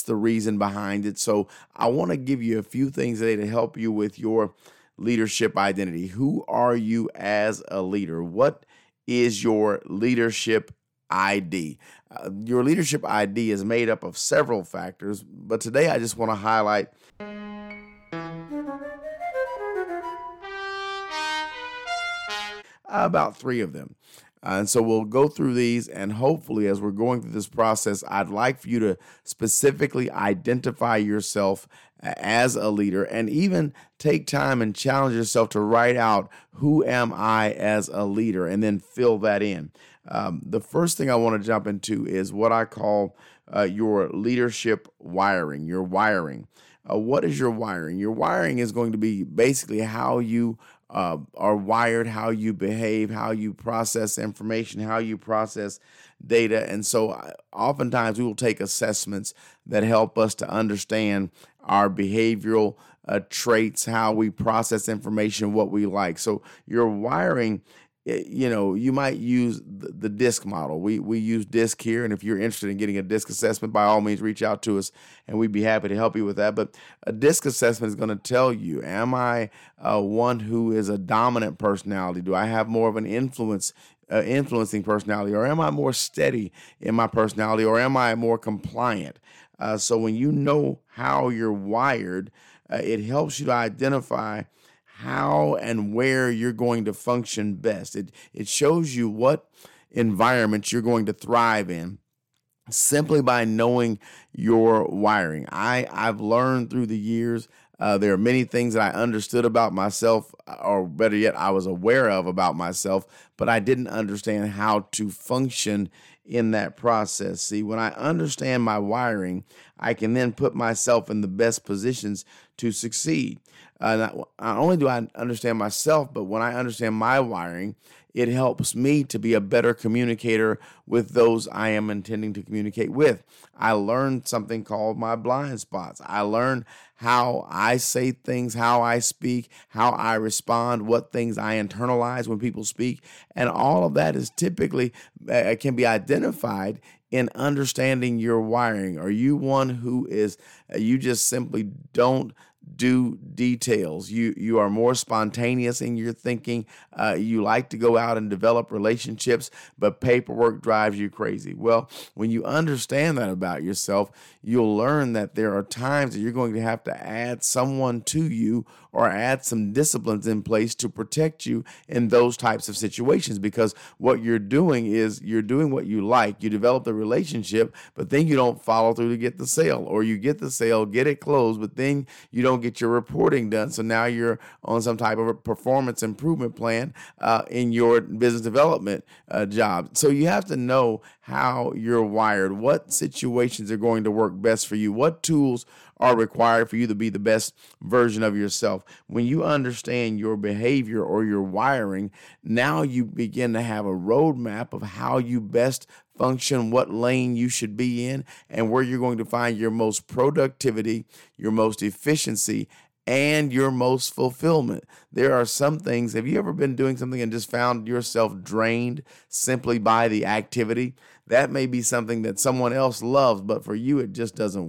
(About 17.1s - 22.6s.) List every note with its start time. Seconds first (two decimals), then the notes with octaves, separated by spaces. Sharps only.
17.20 G#3
17.70 C#7
18.12 E3
18.49 D4
18.66 C#4
18.81 D5
19.02 D#5
19.19 F5
19.33 C5
19.46 B5
19.58 G#4
19.74 F#4
19.88 F4
20.02 B5
20.42 G4
21.09 D#4
21.52 B4
21.86 F5
22.28 G#3